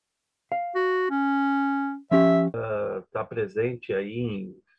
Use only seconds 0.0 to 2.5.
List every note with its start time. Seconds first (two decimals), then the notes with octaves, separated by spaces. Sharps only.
0.52 F5
0.75 F#4
1.11 C#4
2.11 F3 C#4 G4 E5